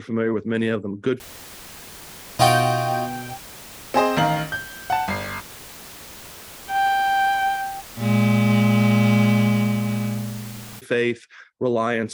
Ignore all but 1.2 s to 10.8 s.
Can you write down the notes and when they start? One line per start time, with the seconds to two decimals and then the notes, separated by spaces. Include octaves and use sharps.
2.39 B2 D#4 F4 F#4 G5
3.94 C4 G#4 C5 D#5
4.17 A1 D#3 A#4 F5 F#7
4.52 G6
4.90 F#5 A5
5.08 G1 C7
6.71 G5
7.99 A#2 G#3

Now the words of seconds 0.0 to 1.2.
are familiar with many of them good